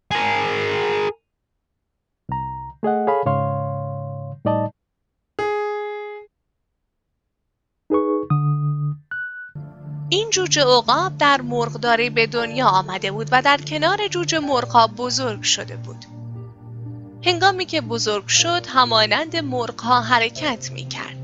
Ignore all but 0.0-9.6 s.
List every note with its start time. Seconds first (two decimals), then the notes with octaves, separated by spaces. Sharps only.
0.11 G#4 A#4
2.29 C2 A#5
2.83 A3 G#4 D#5 F#5
3.07 G#4 A4 C#5 F5 G#5 B5
3.26 G#2 C#3 C#5 F5 C6
4.45 A2 G3 D#4 D5 D#5 A5
5.39 G#4
7.90 D#4 G#4 B4 C#6
8.30 D3 D#6
9.11 F#6